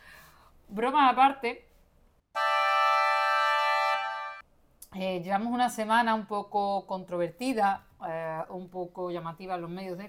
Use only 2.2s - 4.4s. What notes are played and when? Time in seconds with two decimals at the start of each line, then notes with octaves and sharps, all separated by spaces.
2.36 D5 E5 G5 A5